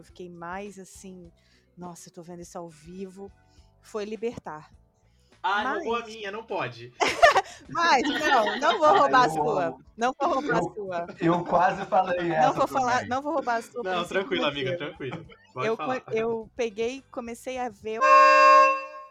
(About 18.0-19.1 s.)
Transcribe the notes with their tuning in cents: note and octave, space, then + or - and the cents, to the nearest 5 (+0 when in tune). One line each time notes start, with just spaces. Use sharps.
D4 +45 C5 +45